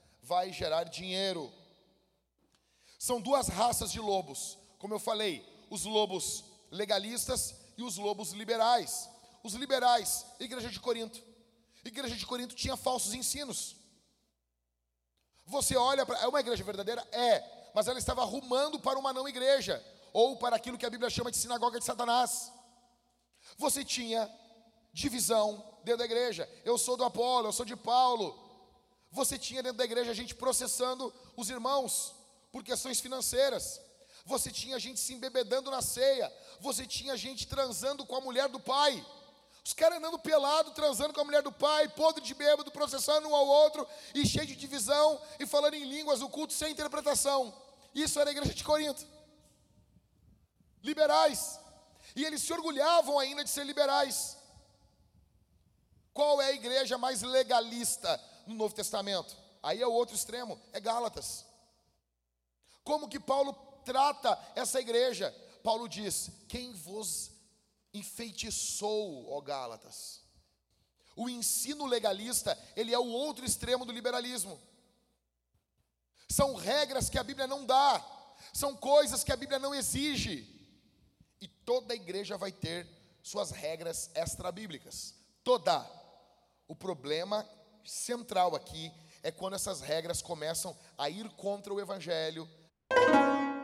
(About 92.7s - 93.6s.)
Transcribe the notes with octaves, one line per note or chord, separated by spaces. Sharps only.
C5
B4
C5
D#4
C#4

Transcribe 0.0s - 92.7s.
vai gerar dinheiro. São duas raças de lobos, como eu falei, os lobos legalistas e os lobos liberais os liberais, igreja de Corinto. Igreja de Corinto tinha falsos ensinos. Você olha para. É uma igreja verdadeira? É. Mas ela estava arrumando para uma não igreja. Ou para aquilo que a Bíblia chama de sinagoga de Satanás. Você tinha divisão dentro da igreja. Eu sou do Apolo, eu sou de Paulo. Você tinha dentro da igreja gente processando os irmãos por questões financeiras. Você tinha gente se embebedando na ceia. Você tinha gente transando com a mulher do pai. Os caras andando pelado, transando com a mulher do pai, podre de bêbado, processando um ao outro, e cheio de divisão, e falando em línguas, o culto sem interpretação. Isso era a igreja de Corinto. Liberais. E eles se orgulhavam ainda de ser liberais. Qual é a igreja mais legalista no Novo Testamento? Aí é o outro extremo, é Gálatas. Como que Paulo trata essa igreja? Paulo diz: Quem vos enfeitiçou, ó Gálatas. O ensino legalista, ele é o outro extremo do liberalismo. São regras que a Bíblia não dá, são coisas que a Bíblia não exige. E toda igreja vai ter suas regras extra-bíblicas. Toda. O problema central aqui é quando essas regras começam a ir contra o Evangelho,